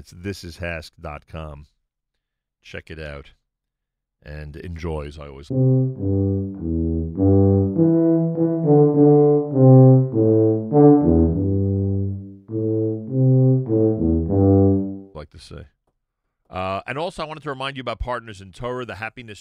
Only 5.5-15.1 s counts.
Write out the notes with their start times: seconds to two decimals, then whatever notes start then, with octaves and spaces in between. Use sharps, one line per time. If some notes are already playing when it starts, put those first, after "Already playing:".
Already playing: C3
5.98 G2
6.57 E2
7.17 G2
7.76 E3
8.35 E3
8.64 D3
8.94 D3
9.53 C3
10.13 A2
10.72 D3
11.02 E2
11.31 G2
12.49 A2
13.08 C3
13.67 A2
13.98 E2
14.27 G2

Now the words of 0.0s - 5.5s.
it's thisishasc.com. Check it out and enjoy, as I always